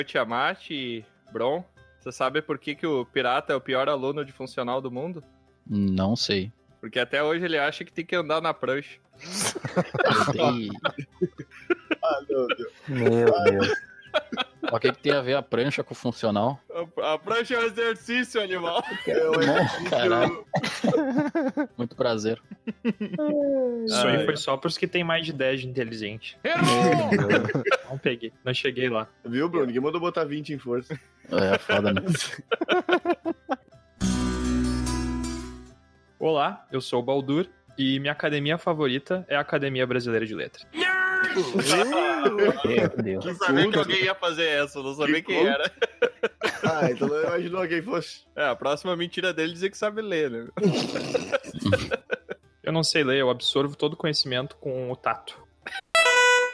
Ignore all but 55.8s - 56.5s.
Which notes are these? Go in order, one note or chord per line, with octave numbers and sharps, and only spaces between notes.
E5
B4
B4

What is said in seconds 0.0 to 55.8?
Tiamat e Bron. Você sabe por que, que o pirata é o pior aluno de funcional do mundo? Não sei. Porque até hoje ele acha que tem que andar na prancha. Ah, meu Deus. Meu Deus. O que, que tem a ver a prancha com o funcional? A, a prancha é um exercício, animal. Não, caralho. Muito prazer. Isso aí foi só pros que tem mais de 10 de inteligente. Não peguei, não cheguei lá. Viu, Bruno? Ninguém mandou botar 20 em força. É foda, né? Olá, eu sou o Baldur e minha academia favorita é a Academia Brasileira de Letras. Meu Deus. Eu sabia que alguém ia fazer essa, eu não sabia Que quem era. Ah, então não imaginou quem fosse. É, a próxima mentira dele é dizer que sabe ler, né? Eu não sei ler, eu absorvo todo o conhecimento com o tato.